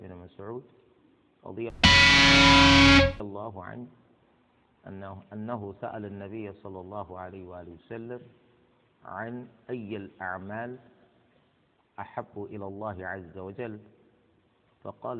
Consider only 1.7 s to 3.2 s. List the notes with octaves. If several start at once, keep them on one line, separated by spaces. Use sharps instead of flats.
F1 C#4 B5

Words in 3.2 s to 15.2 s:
الله عنه أنه, أنه سأل النبي صلى الله عليه وآله وسلم عن أي الأعمال أحب إلى الله عز وجل. فقال